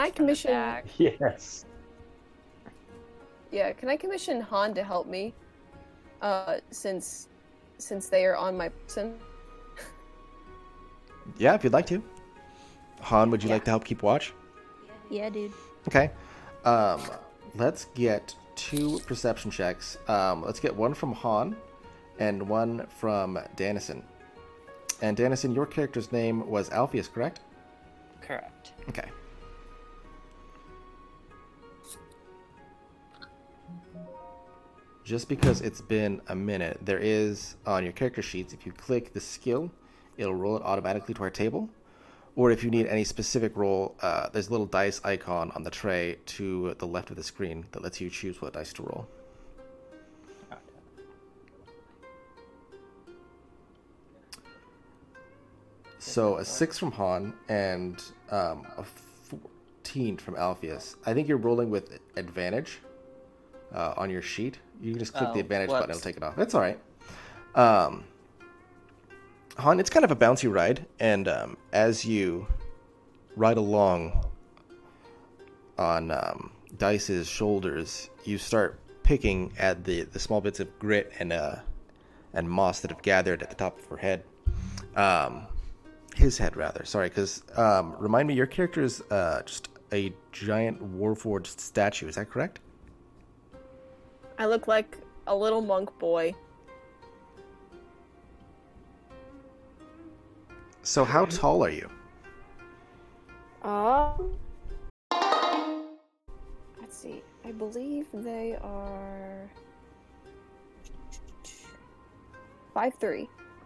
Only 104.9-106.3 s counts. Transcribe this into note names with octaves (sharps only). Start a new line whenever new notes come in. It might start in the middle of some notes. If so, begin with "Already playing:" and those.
F4
G4
D#5
F4
D#4